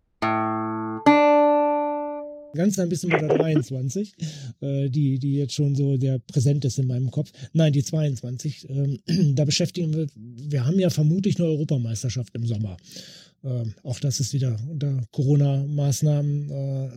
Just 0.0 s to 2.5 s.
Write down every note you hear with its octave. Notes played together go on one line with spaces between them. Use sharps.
A2
D4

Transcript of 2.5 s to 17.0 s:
ganz ein bisschen bei der 23, äh, die, die jetzt schon so sehr präsent ist in meinem Kopf. Nein, die 22. Ähm, da beschäftigen wir, wir haben ja vermutlich eine Europameisterschaft im Sommer. Äh, auch das ist wieder unter Corona-Maßnahmen äh,